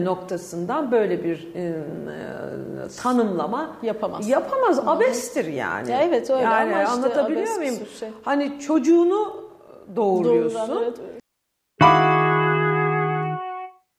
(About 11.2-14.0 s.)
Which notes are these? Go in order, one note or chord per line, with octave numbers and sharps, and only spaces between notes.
D#3 E4 F#4 G#4 F5 B5 D6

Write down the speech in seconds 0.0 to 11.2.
noktasından böyle bir e, tanımlama yapamaz. Yapamaz. Abestir yani. Ya evet öyle yani ama işte anlatabiliyor muyum? Şey. Hani çocuğunu doğuruyorsun. Doğrudan, evet,